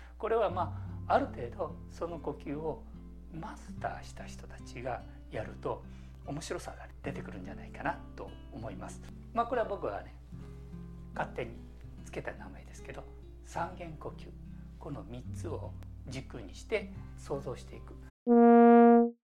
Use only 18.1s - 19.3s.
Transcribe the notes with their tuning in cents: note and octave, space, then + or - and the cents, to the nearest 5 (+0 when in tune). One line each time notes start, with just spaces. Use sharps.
A#3 +15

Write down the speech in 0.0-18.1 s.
これはまあある程度その呼吸をマスターした人たちがやると面白さが出てくるんじゃないかなと思います。まあこれは僕はね勝手につけた名前ですけど三元呼吸 この3つを 軸にして想像していく、